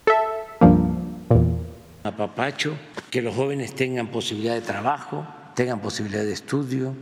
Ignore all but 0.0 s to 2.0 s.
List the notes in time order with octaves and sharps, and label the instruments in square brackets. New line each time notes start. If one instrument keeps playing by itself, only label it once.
[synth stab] A4 E5
C#2 G2 F3 A#3
E2 A#2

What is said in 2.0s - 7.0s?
apapacho, que los jóvenes tengan posibilidad de trabajo, tengan posibilidad de estudio,